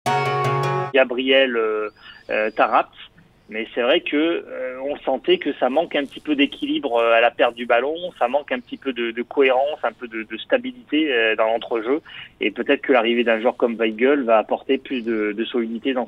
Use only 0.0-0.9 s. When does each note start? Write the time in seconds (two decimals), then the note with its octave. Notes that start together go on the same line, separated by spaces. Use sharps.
0.06 C#3 F#4 A#4
0.25 C#3
0.44 C#3
0.63 F#3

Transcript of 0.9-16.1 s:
Gabriel Tarat. Mais c'est vrai que euh, on sentait que ça manque un petit peu d'équilibre euh, à la perte du ballon, ça manque un petit peu de, de cohérence, un peu de, de stabilité euh, dans l'entrejeu. Et peut-être que l'arrivée d'un joueur comme Weigel va apporter plus de, de solidité dans